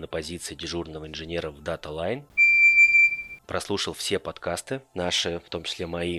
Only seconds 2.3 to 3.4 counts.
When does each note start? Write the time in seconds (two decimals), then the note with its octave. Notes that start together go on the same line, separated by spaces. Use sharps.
2.37 D7